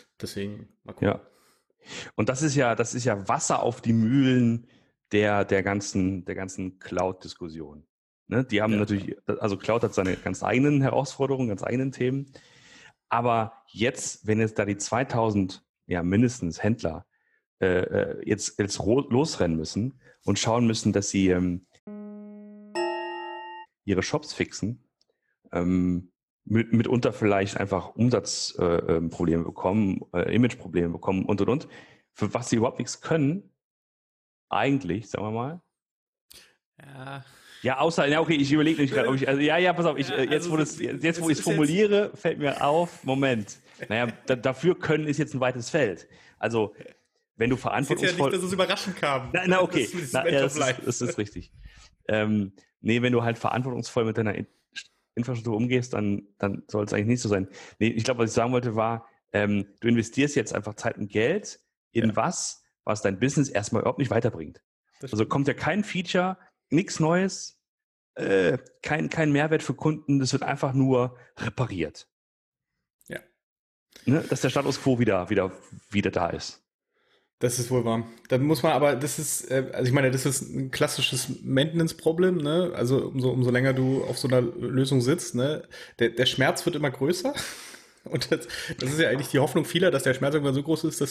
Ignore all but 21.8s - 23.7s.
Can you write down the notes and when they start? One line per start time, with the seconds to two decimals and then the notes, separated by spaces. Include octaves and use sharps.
21.87 G#3
22.75 F4 D#5 E5 G#5 A5 A#6 F7